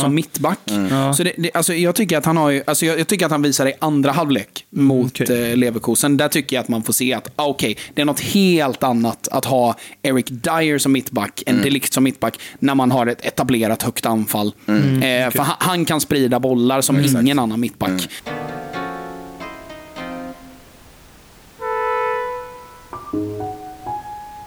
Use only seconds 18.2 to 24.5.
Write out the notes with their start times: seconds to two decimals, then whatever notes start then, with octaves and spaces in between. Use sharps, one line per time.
18.26 B2 D3 D#3 A#3 B3 D4
18.48 F3
18.73 F3 C#4 F#4 A4 A#4
19.40 E4 C5 D#5
19.69 D#4 D#5
19.96 F3 C4 D#4
21.62 A4 B4
22.93 D6
23.13 G#2
23.40 F#5
23.86 G#5